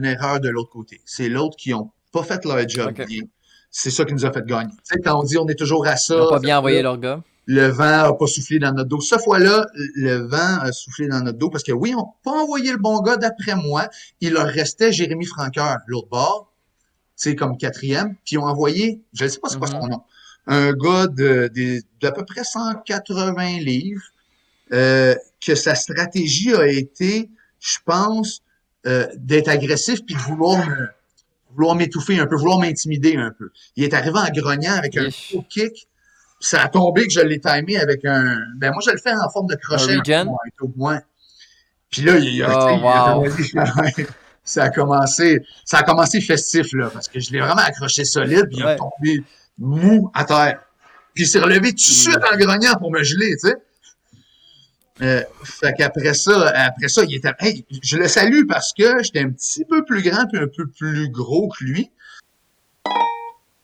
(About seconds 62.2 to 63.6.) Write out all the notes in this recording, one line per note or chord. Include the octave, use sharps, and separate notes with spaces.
A#4 G#5 A#5 B5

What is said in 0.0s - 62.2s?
erreur de l'autre côté. C'est l'autre qui ont pas fait leur job bien. C'est ça qui nous a fait gagner. Tu sais, quand on dit on est toujours à ça. Ils n'ont pas bien envoyé leur gars le vent a pas soufflé dans notre dos. Cette fois-là, le vent a soufflé dans notre dos parce que oui, on n'a pas envoyé le bon gars d'après moi. Il leur restait Jérémy Franqueur, l'autre bord, c'est comme quatrième, puis ils ont envoyé, je ne sais pas c'est quoi son mhm. nom, un gars de, d'à peu près 180 livres, euh, que sa stratégie a été, je pense, euh, d'être agressif puis de vouloir vouloir m'étouffer un peu, vouloir m'intimider un peu. Il est arrivé en grognant avec un faux kick ça a tombé que je l'ai timé avec un. Ben moi, je le fais en forme de crochet. Un au moins. Puis là, il, a, oh, ça a commencé. Ça a commencé festif, là, parce que je l'ai vraiment accroché solide, puis il a tombé mou à terre. Puis il s'est relevé tout de suite en grognant pour me geler, tu sais. Euh, fait qu'après ça, après ça, il était. Hey, je le salue parce que j'étais un petit peu plus grand puis un peu plus gros que lui.